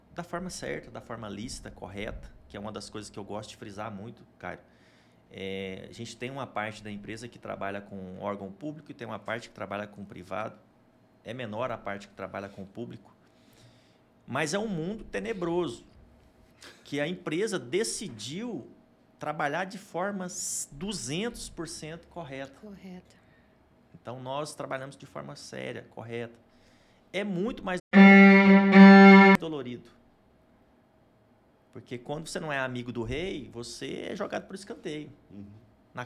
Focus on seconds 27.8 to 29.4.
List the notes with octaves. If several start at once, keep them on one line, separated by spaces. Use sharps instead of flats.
G3
G3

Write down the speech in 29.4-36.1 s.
dolorido. Porque quando você não é amigo do rei, você é jogado por escanteio. Uhum. Na